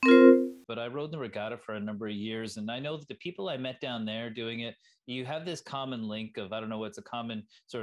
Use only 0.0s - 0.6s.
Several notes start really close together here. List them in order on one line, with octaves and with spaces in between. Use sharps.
C4 A#4 F4 C5